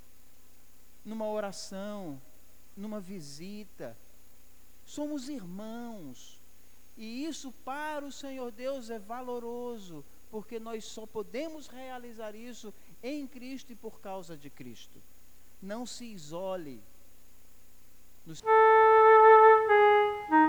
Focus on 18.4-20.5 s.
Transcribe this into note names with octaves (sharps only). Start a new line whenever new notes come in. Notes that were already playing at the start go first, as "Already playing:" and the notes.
A4
G#4
D#4